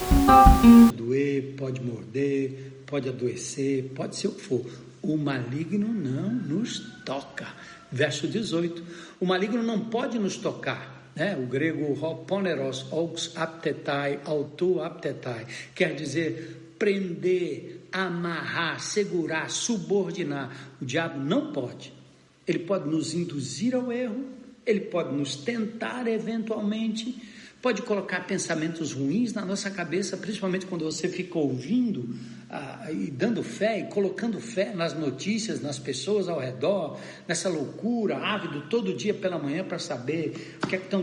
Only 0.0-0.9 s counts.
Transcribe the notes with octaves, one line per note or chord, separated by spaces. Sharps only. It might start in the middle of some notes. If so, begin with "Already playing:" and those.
Already playing: F#4
C#4
C4 G4
C4
A#3